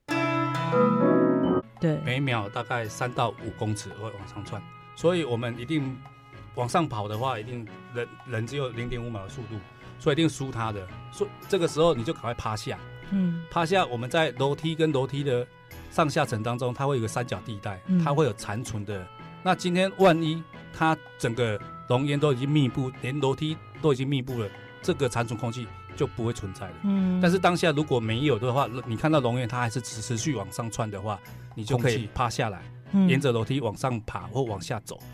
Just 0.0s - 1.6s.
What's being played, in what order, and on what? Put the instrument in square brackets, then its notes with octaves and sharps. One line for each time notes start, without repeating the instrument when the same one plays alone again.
[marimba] C3 E6 [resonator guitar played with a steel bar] D4 E4
[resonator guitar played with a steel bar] E3
[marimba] F3 G#3 A#3 [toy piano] B4 [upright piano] D#6
[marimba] C4 F#4 E5 [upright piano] C#4 D#4
[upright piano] F#1 F2 B2 [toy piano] C#5